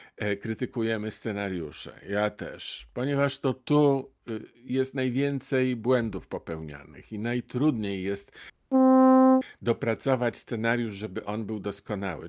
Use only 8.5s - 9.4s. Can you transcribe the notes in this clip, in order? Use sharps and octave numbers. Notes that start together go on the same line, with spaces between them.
C4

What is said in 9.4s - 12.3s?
dopracować scenariusz, żeby on był doskonały.